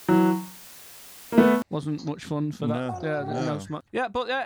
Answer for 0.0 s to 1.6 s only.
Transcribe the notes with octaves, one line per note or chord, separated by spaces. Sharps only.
E3 F#3
A#3
A3 B3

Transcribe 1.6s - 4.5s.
Wasn't much fun for that. No, yeah, no. no. sma- yeah, but yeah.